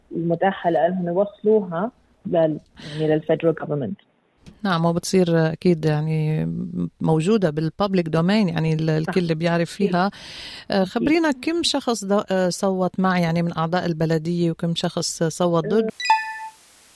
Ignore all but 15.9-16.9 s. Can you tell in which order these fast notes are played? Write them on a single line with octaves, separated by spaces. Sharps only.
B6 D#7 A5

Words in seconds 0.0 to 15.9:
المتاحة لهم يوصلوها لل يعني نعم وبتصير أكيد يعني موجودة بالببليك دومين يعني الكل بيعرف فيها. آه، خبرينا كم شخص آه، صوت مع يعني من أعضاء البلدية وكم شخص صوت ضد